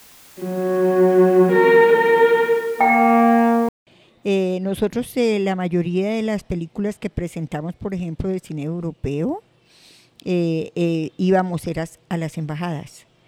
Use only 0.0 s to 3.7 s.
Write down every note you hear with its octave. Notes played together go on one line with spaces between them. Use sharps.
F#3
A#4
A#4
A#3 G5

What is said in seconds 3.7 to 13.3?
Eh, nosotros eh, la mayoría de las películas que presentamos, por ejemplo, de cine europeo, eh, íbamos eras a las embajadas.